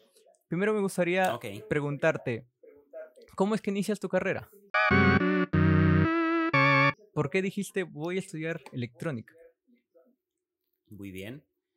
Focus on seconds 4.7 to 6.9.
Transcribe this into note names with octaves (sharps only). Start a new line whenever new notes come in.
D#5 F#5 G#5 D6
F#2 C3 G3 G#3 F#5 C#6
F#3 D4
F#2 D#3
E4
C#3 C#5 A5 C#6 D6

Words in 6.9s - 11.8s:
¿Por qué dijiste voy a estudiar electrónica? Muy bien.